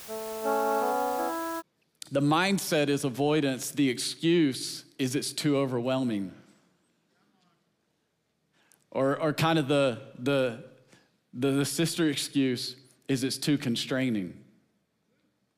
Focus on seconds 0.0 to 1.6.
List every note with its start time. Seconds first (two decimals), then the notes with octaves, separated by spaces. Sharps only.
0.08 A3
0.44 C#4
0.81 B3
1.18 E4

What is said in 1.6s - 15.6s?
The mindset is avoidance, the excuse is it's too overwhelming. Or, or kind of the, the, the, the sister excuse is it's too constraining.